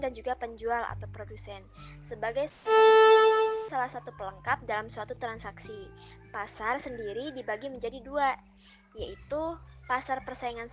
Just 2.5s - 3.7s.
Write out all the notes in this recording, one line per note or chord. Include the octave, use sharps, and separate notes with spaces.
A4